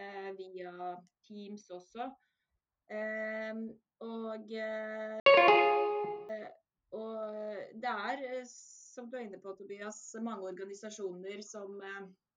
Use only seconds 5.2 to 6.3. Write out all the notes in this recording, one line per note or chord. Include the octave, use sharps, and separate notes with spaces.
C#5
F4
G#4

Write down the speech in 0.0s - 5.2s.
via Teams også. og,